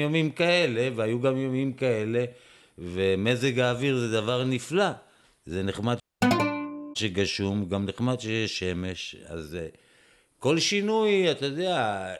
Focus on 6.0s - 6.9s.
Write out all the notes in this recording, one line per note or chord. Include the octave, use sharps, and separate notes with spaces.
B3
F4
D4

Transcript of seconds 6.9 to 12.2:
שגשום, גם נחמד שיש שמש, אז אה, כל שינוי, אתה יודע,